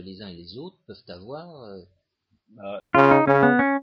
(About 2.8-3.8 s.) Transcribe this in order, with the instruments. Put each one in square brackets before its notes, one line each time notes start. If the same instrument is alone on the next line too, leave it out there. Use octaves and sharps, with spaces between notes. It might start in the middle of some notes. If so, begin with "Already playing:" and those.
[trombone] C#3 [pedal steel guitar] F4
[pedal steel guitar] D#4
[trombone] C#3 [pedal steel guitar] C#4
[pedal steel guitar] B3
C#4